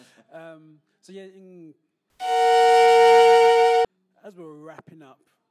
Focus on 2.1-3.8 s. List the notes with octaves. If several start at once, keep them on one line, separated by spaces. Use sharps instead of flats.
A#4 F#5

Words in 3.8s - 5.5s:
as we're wrapping up,